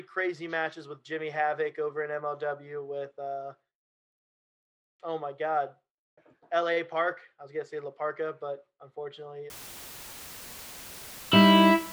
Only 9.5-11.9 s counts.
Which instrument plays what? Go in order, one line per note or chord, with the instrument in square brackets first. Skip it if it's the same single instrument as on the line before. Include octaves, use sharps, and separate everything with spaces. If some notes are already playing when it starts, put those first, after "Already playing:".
[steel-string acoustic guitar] G3 D#4 [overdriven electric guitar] E4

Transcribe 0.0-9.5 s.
crazy matches with Jimmy Havoc over in MLW with, uh, oh my God, L.A. Park. I was gonna say La Parka, but unfortunately,